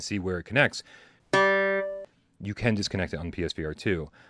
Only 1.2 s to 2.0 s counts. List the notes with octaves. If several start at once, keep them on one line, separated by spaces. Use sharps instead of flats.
G3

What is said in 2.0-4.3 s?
you can disconnect it on PSVR 2.